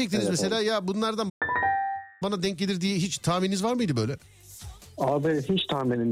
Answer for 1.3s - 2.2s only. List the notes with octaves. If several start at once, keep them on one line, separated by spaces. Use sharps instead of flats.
A6
B5
A#6
G5